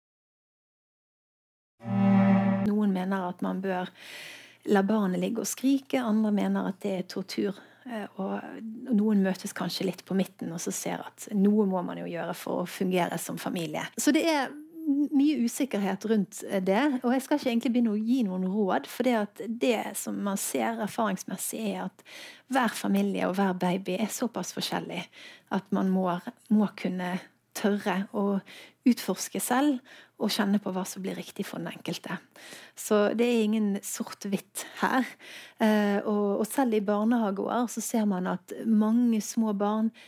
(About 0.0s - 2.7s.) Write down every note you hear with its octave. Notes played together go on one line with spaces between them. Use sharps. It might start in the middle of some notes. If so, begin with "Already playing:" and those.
A#2 G3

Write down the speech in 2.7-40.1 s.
Noen mener at man bør la barnet ligge og skrike, andre mener at det er tortur. Eh, og noen møtes kanskje litt på midten og så ser at noe må man jo gjøre for å fungere som familie. Så det er mye usikkerhet rundt det. Og jeg skal ikke egentlig begynne å gi noen råd, for det, det som man ser erfaringsmessig, er at hver familie og hver baby er såpass forskjellig at man må, må kunne tørre å utforske selv og kjenne på hva som blir riktig for den enkelte. Så det er ingen sort-hvitt her. Eh, og selv i barnehageår så ser man at mange små barn